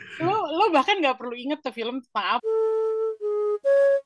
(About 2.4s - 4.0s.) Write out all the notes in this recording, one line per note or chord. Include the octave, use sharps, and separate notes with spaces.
A4
G#4
C#5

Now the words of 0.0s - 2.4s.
lo, lo bahkan nggak perlu inget tuh film tentang